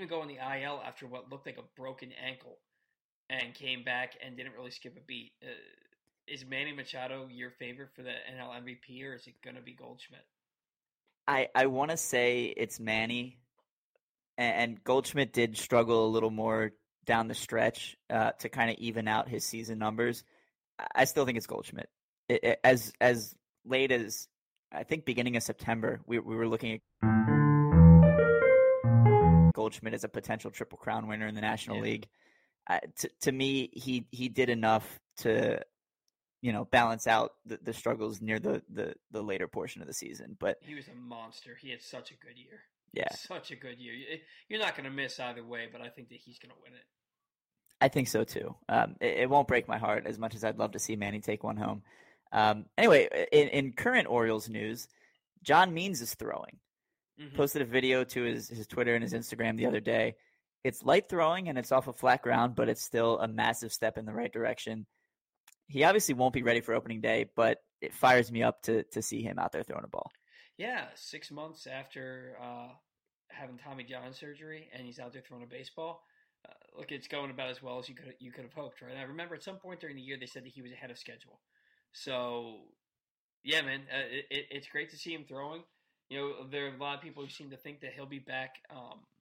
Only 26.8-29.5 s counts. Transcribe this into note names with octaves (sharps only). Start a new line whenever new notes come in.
A2
D3
E2
D5
A#4
C5
A#2
G#4
E2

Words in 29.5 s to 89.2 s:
Goldschmidt as a potential triple crown winner in the National yeah. League. Uh, to to me, he he did enough to you know balance out the, the struggles near the, the the later portion of the season. But he was a monster. He had such a good year. Yeah, such a good year. You're not going to miss either way, but I think that he's going to win it. I think so too. Um, it, it, won't break my heart as much as I'd love to see Manny take one home. Um, anyway, in, in, current Orioles news, John Means is throwing. Mm-hmm. Posted a video to his, his Twitter and his Instagram the other day. It's light throwing and it's off of flat ground, but it's still a massive step in the right direction. He obviously won't be ready for opening day, but it fires me up to to see him out there throwing a ball. Yeah, six months after uh, having Tommy John surgery, and he's out there throwing a baseball. Uh, look, it's going about as well as you could you could have hoped, right? I remember at some point during the year they said that he was ahead of schedule. So, yeah, man, uh, it, it's great to see him throwing. You know, there are a lot of people who seem to think that he'll be back. Um,